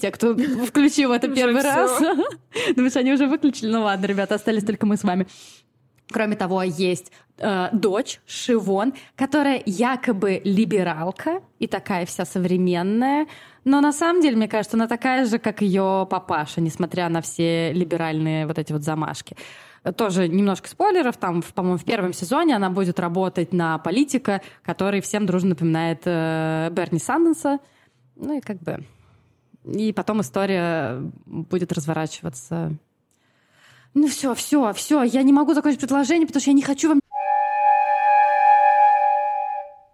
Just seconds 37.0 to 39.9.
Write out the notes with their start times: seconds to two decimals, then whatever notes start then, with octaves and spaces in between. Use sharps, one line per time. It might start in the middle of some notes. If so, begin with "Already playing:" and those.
37.12 D5 G5 G#5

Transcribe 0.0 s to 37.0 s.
те, кто включил это первый раз. Думаешь, они уже выключили? Ну ладно, ребята, остались только мы с вами. Кроме того, есть э, дочь Шивон, которая якобы либералка и такая вся современная, но на самом деле, мне кажется, она такая же, как ее папаша, несмотря на все либеральные вот эти вот замашки. Тоже немножко спойлеров. Там, по-моему, в первом сезоне она будет работать на политика, который всем дружно напоминает э, Берни Санденса. Ну и как бы... И потом история будет разворачиваться ну все, все, все, я не могу закончить предложение, потому что я не хочу вам